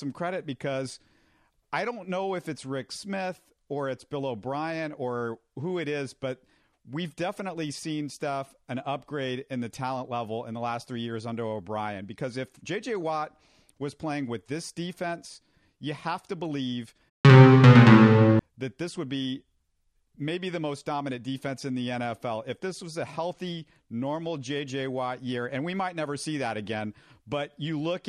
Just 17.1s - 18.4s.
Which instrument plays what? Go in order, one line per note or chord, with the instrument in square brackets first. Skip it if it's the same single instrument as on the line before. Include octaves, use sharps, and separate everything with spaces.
[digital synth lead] C#3
C3
B2
A#2
A2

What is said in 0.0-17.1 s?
some credit because I don't know if it's Rick Smith or it's Bill O'Brien or who it is, but we've definitely seen stuff an upgrade in the talent level in the last three years under O'Brien. Because if JJ Watt was playing with this defense, you have to believe